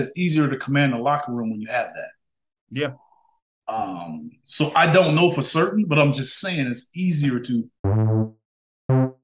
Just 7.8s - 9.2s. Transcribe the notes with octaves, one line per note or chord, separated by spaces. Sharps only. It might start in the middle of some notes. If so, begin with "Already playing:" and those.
G2
A2
C3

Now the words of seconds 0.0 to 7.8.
It's easier to command the locker room when you have that. Yeah. Um, so I don't know for certain, but I'm just saying it's easier to